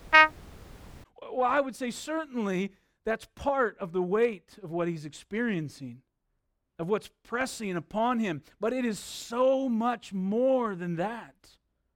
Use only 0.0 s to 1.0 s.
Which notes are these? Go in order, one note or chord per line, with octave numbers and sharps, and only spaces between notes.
D#4